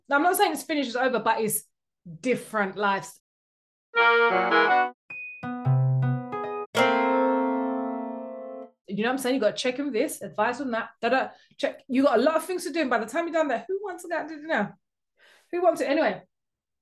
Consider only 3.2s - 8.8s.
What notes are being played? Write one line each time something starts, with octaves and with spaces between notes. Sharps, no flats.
A#3 A#4
A#2 F#3
E3 G#3 A#3 E4 A#4
B3 D4 F#4
D#7
B3
C3
B3
G#4
D#5
A3 A#3 C4